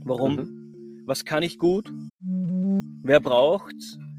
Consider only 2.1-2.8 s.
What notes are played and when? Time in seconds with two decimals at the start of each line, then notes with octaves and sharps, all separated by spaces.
2.22 F#3
2.45 E3
2.50 F#3
2.64 G3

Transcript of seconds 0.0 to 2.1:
Warum? Mhm. Was kann ich gut?